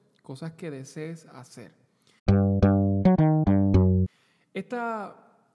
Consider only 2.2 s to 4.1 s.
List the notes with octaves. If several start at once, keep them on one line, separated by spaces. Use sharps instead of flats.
G2
G2
F#3
D#3
G2
F#2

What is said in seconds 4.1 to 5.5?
Esta,